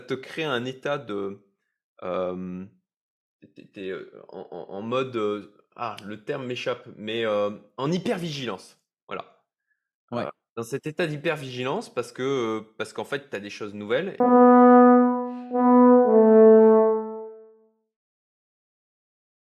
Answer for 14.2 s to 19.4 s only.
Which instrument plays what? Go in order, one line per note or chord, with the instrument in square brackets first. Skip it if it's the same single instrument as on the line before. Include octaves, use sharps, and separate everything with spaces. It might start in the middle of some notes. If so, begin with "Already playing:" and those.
Already playing: [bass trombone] B3
B3
A3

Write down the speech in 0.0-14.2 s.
te crée un état de, hem, tu es tu es, en en mode, ah, le terme m'échappe, mais, heu, en hypervigilance, voilà. Ouais, dans cet état d'hypervigilance parce que, heu, parce qu'en fait, tu as des choses nouvelles